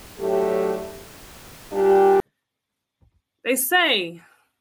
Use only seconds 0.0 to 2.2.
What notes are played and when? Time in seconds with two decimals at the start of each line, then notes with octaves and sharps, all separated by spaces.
0.19 A2 F#3 A3 D4 G4
1.72 A#2 G3 D4 G4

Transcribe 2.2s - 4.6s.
They say